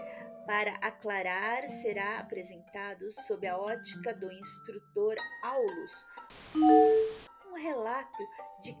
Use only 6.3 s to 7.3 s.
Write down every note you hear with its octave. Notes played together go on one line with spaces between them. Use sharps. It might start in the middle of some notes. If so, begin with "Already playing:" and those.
D#4
F#5
A4